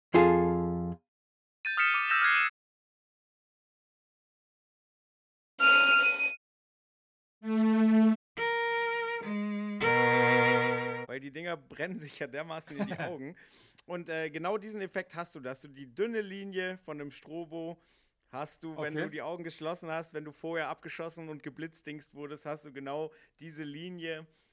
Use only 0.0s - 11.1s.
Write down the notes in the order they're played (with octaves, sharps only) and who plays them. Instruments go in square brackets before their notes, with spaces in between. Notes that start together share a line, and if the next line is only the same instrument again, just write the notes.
[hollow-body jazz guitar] F2 F4 G#4 A4 F5
[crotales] G6 A6 D#7
D#6 F6 A6 B6 C#7 E7
D6 D#7
E6 F6 G6 A#6 E7
F6 F#6 G#6 C7
D#7 E7
[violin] F6 D#7
D#7
[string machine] A3
[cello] A#4
G#3
B2 A#4